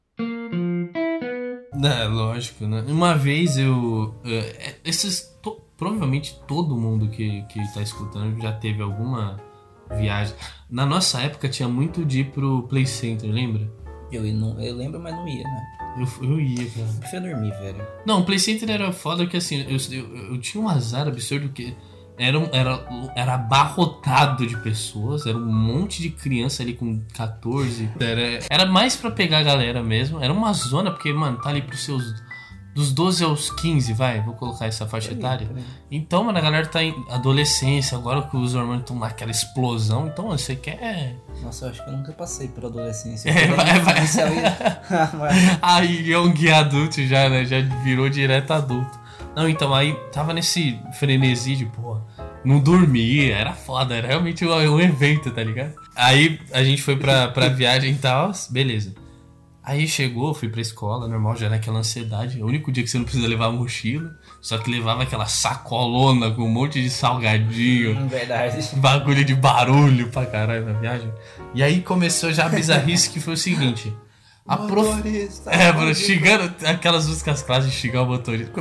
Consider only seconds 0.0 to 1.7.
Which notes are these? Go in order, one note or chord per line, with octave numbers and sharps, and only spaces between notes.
A#3
F3
E4
B3